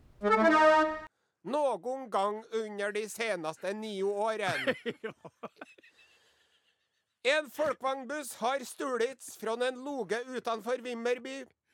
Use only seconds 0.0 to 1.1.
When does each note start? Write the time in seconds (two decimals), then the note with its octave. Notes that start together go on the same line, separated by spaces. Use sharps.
0.23 G#3
0.30 A4
0.36 A3
0.43 E4
0.49 D#4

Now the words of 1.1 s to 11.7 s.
noen gang under de seneste ni årene. En folkevognbuss har stulits fra en loge utenfor Vimmerby